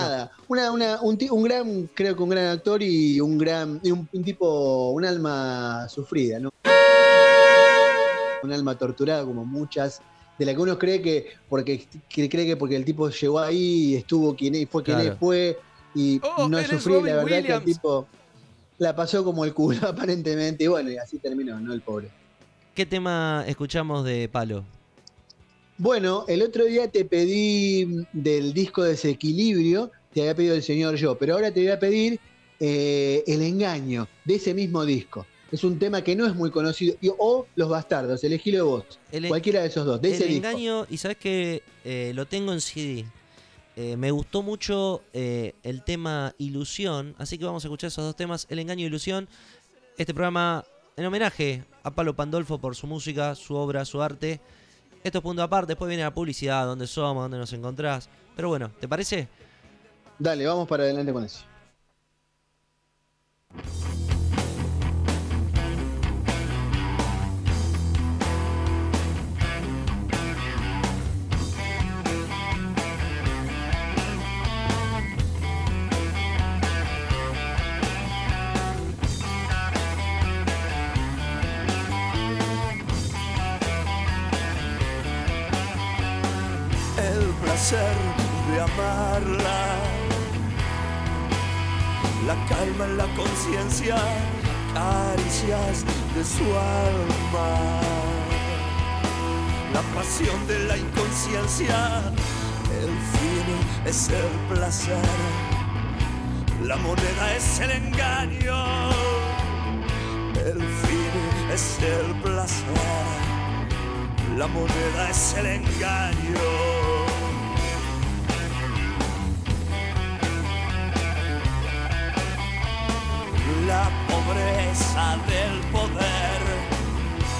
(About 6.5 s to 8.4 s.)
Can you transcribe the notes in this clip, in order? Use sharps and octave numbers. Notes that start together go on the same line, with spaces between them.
A#4 C#5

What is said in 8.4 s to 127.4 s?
Un alma torturada como muchas, de la que uno cree que, porque que cree que porque el tipo llegó ahí y estuvo quien fue quien Claro. fue, y Oh, no sufrió, la verdad que el Williams. tipo la pasó como el culo aparentemente, y bueno, y así terminó, ¿no? El pobre. ¿Qué tema escuchamos de Palo? Bueno, el otro día te pedí del disco Desequilibrio, te había pedido el señor yo, pero ahora te voy a pedir eh, El Engaño, de ese mismo disco. Es un tema que no es muy conocido, y- o Los Bastardos, elegilo vos, El, cualquiera de esos dos, de el ese disco. engaño, y sabes que eh, lo tengo en CD. Eh, me gustó mucho eh, el tema Ilusión, así que vamos a escuchar esos dos temas, El engaño e Ilusión. Este programa en homenaje a Palo Pandolfo por su música, su obra, su arte. Esto es punto aparte, después viene la publicidad, dónde somos, dónde nos encontrás. Pero bueno, ¿te parece? Dale, vamos para adelante con eso. De amarla, la calma en la conciencia, caricias de su alma, la pasión de la inconsciencia, el fin es el placer, la moneda es el engaño, el fin es el placer. La moneda es el engaño. La pobreza del poder,